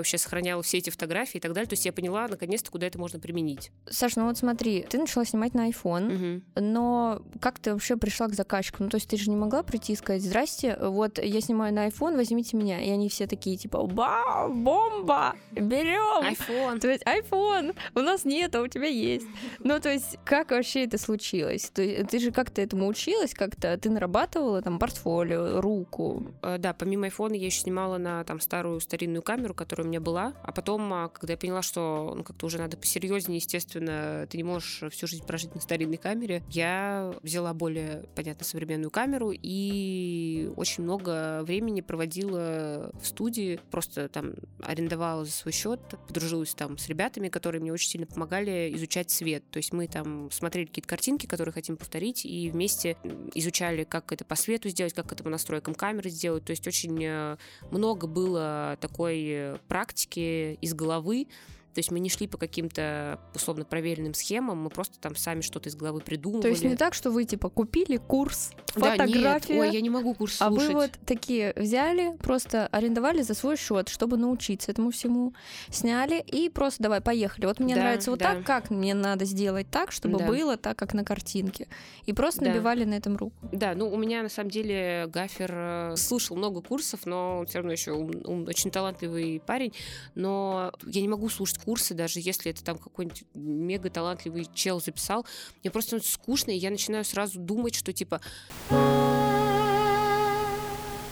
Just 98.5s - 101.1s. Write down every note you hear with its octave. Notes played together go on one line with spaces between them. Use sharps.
C#3 B3 G#4 C#5